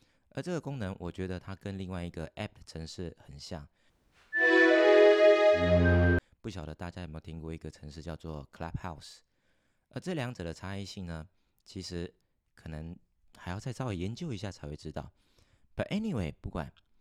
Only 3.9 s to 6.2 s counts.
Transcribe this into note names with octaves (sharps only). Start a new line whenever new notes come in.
E4 F#4 B4 A6
G#4 D#5
F2
G6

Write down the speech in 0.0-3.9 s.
而这个功能，我觉得它跟另外一个 App 的城市很像。